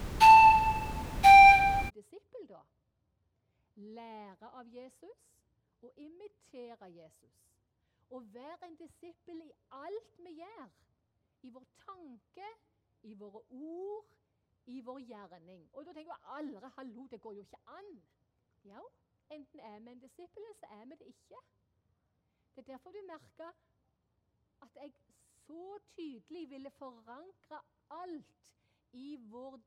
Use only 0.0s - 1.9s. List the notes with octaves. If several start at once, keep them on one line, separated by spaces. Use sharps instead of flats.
A5
G5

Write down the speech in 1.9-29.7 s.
disippel, da? Lære av Jesus og imitere Jesus. Å være en disippel i alt vi gjør. I vår tanke, i våre ord, i vår gjerning. Og da tenker du aldri hallo, det går jo ikke an. Ja, enten er vi en disippel, eller så er vi det ikke. Det er derfor du merker at jeg så tydelig ville forankre alt i vår